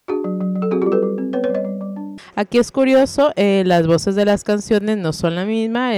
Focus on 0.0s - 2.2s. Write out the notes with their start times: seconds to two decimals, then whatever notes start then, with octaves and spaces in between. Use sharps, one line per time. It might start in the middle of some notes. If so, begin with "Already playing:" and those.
0.08 D4 F#4 G#4
0.24 F#3
0.41 F#3
0.55 F#3
0.62 A4
0.71 C4 F#4 G#4
0.82 F4 G4
0.86 G3
0.92 A4 B4
1.03 G3
1.18 C4
1.33 B3 B4 C#5
1.44 B4 C#5
1.49 G3
1.55 C#5 D#5
1.65 G3
1.81 G3
1.96 D4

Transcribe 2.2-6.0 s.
Aquí es curioso, eh, las voces de las canciones no son la misma.